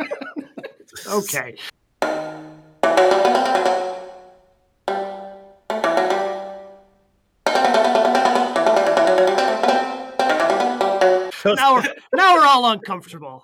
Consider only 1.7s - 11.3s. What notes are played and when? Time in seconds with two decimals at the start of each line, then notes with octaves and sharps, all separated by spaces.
2.02 D#3
2.83 E3
2.97 F#3
3.11 G3
3.25 B3
3.35 C4
3.45 C4
3.55 F#3
3.66 F#3
4.88 G3
5.70 A3
5.84 E3
5.97 F#3
6.10 G3
7.46 D#4
7.55 C4
7.65 B3
7.74 A3
7.84 B3
7.95 A3
8.05 B3
8.15 C4
8.25 B3
8.35 B3
8.56 E3
8.66 A3
8.76 G3
8.86 E3
8.97 E3
9.07 F#3
9.18 F#3
9.27 G3
9.38 C4
9.48 A3
9.63 B3
9.68 C4
10.19 C4
10.29 D#3
10.40 E3
10.50 G3
10.60 B3
10.81 G3
11.01 F#3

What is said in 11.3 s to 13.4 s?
Now we're now we're all uncomfortable.